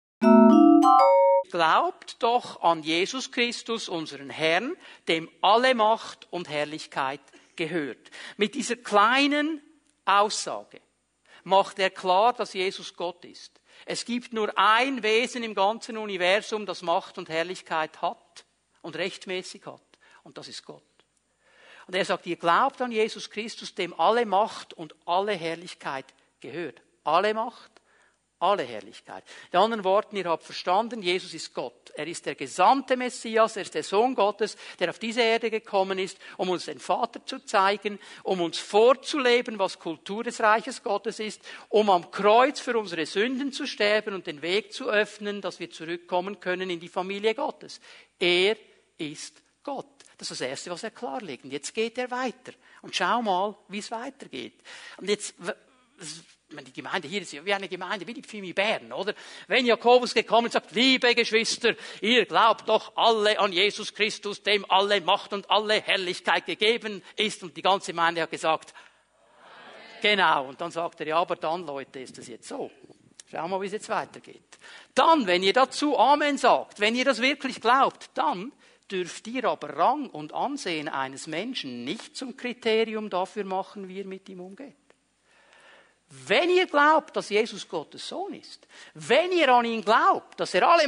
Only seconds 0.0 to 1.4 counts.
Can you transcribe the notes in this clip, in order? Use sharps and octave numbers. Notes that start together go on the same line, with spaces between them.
A3 B3 F#4 E5 A#5 E6
D4 E4 F5
F#5 G5 C6 D6 E6
C#5 A#5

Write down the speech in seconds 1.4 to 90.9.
glaubt doch an Jesus Christus, unseren Herrn, dem alle Macht und Herrlichkeit gehört. Mit dieser kleinen Aussage macht er klar, dass Jesus Gott ist. Es gibt nur ein Wesen im ganzen Universum, das Macht und Herrlichkeit hat und rechtmäßig hat. Und das ist Gott. Und er sagt, ihr glaubt an Jesus Christus, dem alle Macht und alle Herrlichkeit gehört. Alle Macht, alle Herrlichkeit. In anderen Worten, ihr habt verstanden, Jesus ist Gott. Er ist der gesandte Messias, er ist der Sohn Gottes, der auf diese Erde gekommen ist, um uns den Vater zu zeigen, um uns vorzuleben, was Kultur des Reiches Gottes ist, um am Kreuz für unsere Sünden zu sterben und den Weg zu öffnen, dass wir zurückkommen können in die Familie Gottes. Er ist Gott. Das ist das Erste, was er klarlegt. Und jetzt geht er weiter. Und schau mal, wie es weitergeht. Und jetzt, die Gemeinde hier ist wie eine Gemeinde, wie die Pfimi Bern, oder? Wenn Jakobus gekommen und sagt, liebe Geschwister, ihr glaubt doch alle an Jesus Christus, dem alle Macht und alle Herrlichkeit gegeben ist, und die ganze Gemeinde hat gesagt, Amen. genau, und dann sagt er, ja, aber dann, Leute, ist das jetzt so. Schau mal, wie es jetzt weitergeht. Dann, wenn ihr dazu Amen sagt, wenn ihr das wirklich glaubt, dann dürft ihr aber Rang und Ansehen eines Menschen nicht zum Kriterium dafür machen, wie er mit ihm umgeht. Wenn ihr glaubt, dass Jesus Gottes Sohn ist, wenn ihr an ihn glaubt, dass er alle